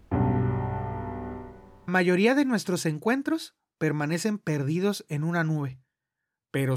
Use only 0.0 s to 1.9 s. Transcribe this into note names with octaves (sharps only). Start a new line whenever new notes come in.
B1 G2